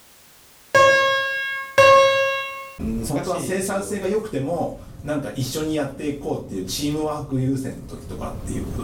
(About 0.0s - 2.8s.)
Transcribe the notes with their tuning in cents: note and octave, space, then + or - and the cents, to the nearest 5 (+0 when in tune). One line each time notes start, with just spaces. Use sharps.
C#5 -45
C#5 -40